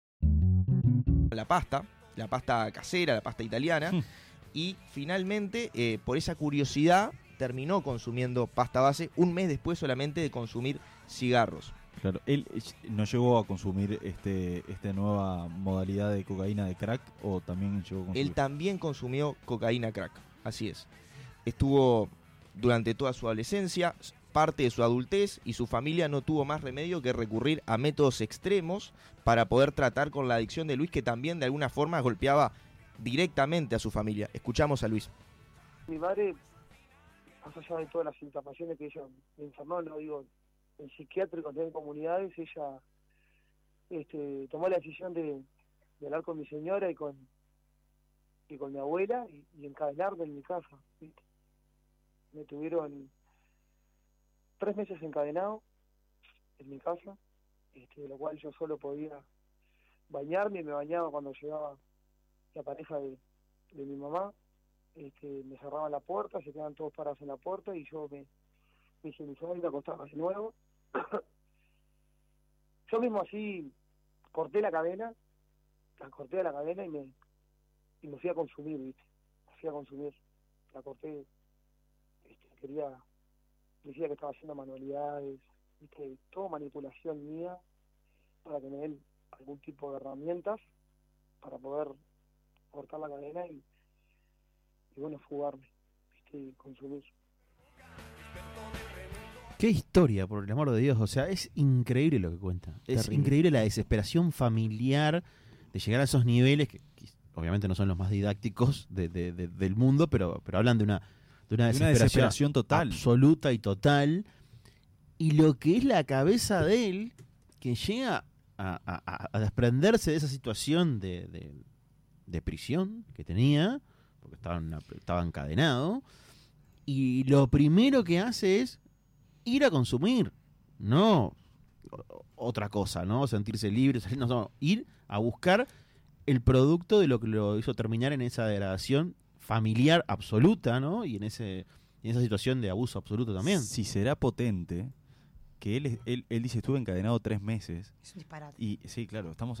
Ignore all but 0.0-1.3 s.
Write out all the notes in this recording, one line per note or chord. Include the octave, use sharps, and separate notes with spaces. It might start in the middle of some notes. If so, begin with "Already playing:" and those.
D#2 G#3
F#2
C3 F#3
A#2 C#3 A#3 B3
A#1 D#2 F3 C#4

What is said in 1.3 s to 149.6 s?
la pasta, la pasta casera, la pasta italiana, Hmm. Y finalmente eh, por esa curiosidad terminó consumiendo pasta base un mes después solamente de consumir cigarros. Claro, él eh, no llegó a consumir este esta nueva modalidad de cocaína de crack o también llegó a consumir. Él también consumió cocaína crack, así es. Estuvo durante toda su adolescencia, parte de su adultez y su familia no tuvo más remedio que recurrir a métodos extremos para poder tratar con la adicción de Luis que también de alguna forma golpeaba directamente a su familia. Escuchamos a Luis. mi madre, más allá de todas las internaciones que ella me internó, no digo, en psiquiátrico, en comunidades, ella este, tomó la decisión de, hablar con mi señora y con y con mi abuela y, encadenarme en mi casa. Me tuvieron tres meses encadenado en mi casa, este, de lo cual yo solo podía bañarme y me bañaba cuando llegaba la pareja de, de mi mamá este, me cerraban la puerta, se quedaban todos parados en la puerta y yo me, me higienizaba y me acostaba de nuevo. yo mismo así corté la cadena, la corté de la cadena y me, y me fui a consumir, ¿viste? Me fui a consumir. La corté, este, quería, decía que estaba haciendo manualidades, ¿viste? Todo manipulación mía para que me den algún tipo de herramientas para poder cortar la cadena y, y bueno, fugarme, ¿viste? Y consumir. Qué historia, por el amor de Dios. O sea, es increíble lo que cuenta. Es Terrible. increíble la desesperación familiar de llegar a esos niveles que, que obviamente no son los más didácticos de- de- de- del mundo, pero, pero hablan de una, de una De una desesperación, desesperación total. Absoluta y total. Y lo que es la cabeza de él, que llega a, a- a- a desprenderse de esa situación de, de- prisión que tenía, porque estaba, en una- estaba encadenado, y lo primero que hace es ir a consumir, no otra cosa, ¿no? Sentirse libre, salir- no, no, ir a buscar el producto de lo que lo hizo terminar en esa degradación familiar absoluta, ¿no? Y en ese en esa situación de abuso absoluto también. Si será potente, que él, es- él, él dice estuve encadenado tres meses. Es un disparate. Y sí, claro, estamos,